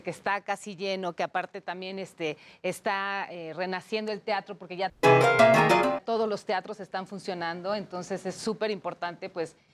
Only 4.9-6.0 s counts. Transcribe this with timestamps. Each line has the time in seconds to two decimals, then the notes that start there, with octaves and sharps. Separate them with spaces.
5.03 C3 E3 D#4 G#4 B4
5.21 A#4 C5 F5
5.39 A#2 A#3 C5 E5 F5
5.54 D#3 A3 A#3 G#4 A#5
5.69 F#3 F4 G#4 D5
5.83 C4